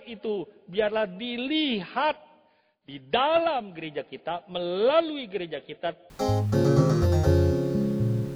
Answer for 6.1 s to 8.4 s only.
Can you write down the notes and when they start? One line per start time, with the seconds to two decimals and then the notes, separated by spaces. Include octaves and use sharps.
6.19 G#3 C4
6.28 G#2
6.53 C#3 F3 A#3
6.65 A#2 C#3
6.77 G#2 C3 D#3
6.90 G2 A#2
7.02 F2 F3
7.12 D#3
7.24 F2 C#3 F3
7.51 C4
7.75 G#3
8.00 A#2